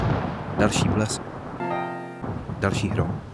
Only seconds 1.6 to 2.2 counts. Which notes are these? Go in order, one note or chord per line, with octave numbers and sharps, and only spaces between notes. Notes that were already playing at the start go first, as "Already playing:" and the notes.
Already playing: C3 F3 A#3 F5 A5
D#5 G5